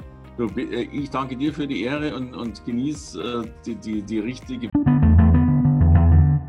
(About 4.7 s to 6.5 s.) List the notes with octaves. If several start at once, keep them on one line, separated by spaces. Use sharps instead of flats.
D4
D3 B3
E2 A3
E2 A3
D3 B3
D3
D3
E2
E2
D3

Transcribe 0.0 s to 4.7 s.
Äh, ich danke dir für die Ehre und, und genieß äh, die, die, die richtige